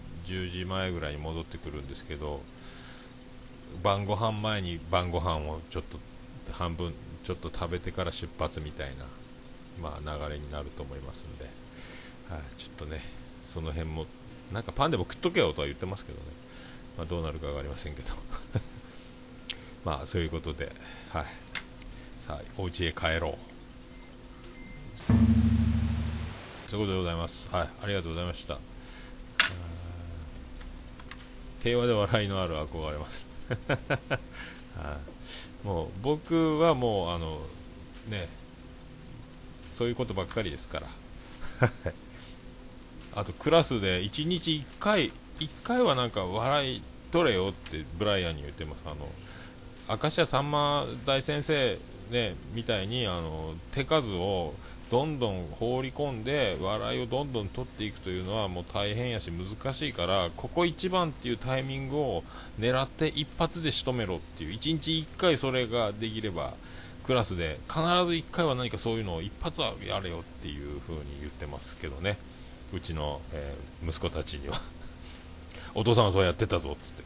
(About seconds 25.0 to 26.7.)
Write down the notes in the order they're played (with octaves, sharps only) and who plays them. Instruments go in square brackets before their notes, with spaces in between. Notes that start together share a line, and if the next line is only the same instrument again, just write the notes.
[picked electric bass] D#1 G#2 A3 A#3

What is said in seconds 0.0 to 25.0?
10時前ぐらいに戻ってくるんですけど、晩ご飯前に晩ご飯をちょっと半分ちょっと食べてから出発みたいなまあ、流れになると思いますんで、はい、ちょっとね、その辺も、なんかパンでも食っとけよとは言ってますけどね、まあ、どうなるか分かりませんけど、まあ、そういうことで、はい、さあ、お家へ帰ろう。